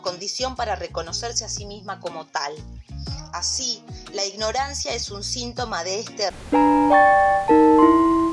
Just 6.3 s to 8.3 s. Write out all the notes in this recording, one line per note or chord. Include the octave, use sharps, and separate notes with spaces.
D4 B4 G#5 A#5
D5 G5 C#6 A6
D#4 A#4 A5
E4 C6